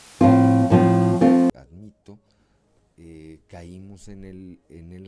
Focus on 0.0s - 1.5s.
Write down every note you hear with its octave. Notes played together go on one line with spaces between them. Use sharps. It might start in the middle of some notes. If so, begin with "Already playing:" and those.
A2 F3 C4 F4
A2 F3 C4 F4
F3 A3 C4 F4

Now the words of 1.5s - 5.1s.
admito, eh, caímos en el, en el